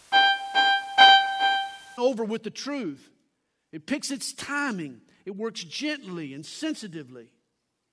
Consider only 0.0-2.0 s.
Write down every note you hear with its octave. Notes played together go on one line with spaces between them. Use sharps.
G5
G5
G5
G5